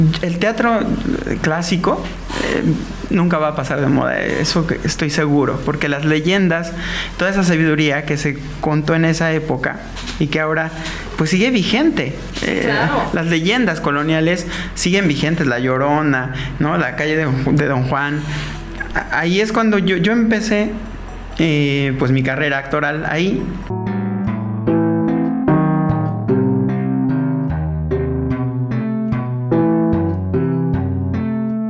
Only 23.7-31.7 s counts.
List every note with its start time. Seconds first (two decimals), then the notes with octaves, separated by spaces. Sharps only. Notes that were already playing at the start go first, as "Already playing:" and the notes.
Already playing: A2 F#3
23.86 G3
24.27 A2
24.67 E3 A3
25.08 C4
25.48 D#3 F#3
25.89 A2
26.28 C3 G3
26.69 C4
27.09 D#3
27.49 D#2
27.91 C3 C4
28.30 B2
28.71 A3
29.12 B2
29.51 E3 A3
29.92 F#2
30.33 C3 E3
30.73 F#2
31.14 A3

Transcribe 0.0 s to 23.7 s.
el teatro clásico eh, nunca va a pasar de moda, eso estoy seguro, porque las leyendas, toda esa sabiduría que se contó en esa época y que ahora pues sigue vigente. Eh, Claro. Las leyendas coloniales siguen vigentes, la Llorona, ¿no? La calle de, de Don Juan. Ahí es cuando yo, yo empecé eh, pues mi carrera actoral ahí,